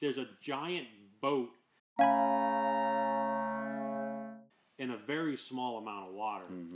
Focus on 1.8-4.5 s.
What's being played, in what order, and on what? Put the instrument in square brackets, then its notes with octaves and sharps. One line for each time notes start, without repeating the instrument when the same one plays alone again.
[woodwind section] C#3 A3 [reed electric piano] C#4 G#5 B5 [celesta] F5 [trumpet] A#5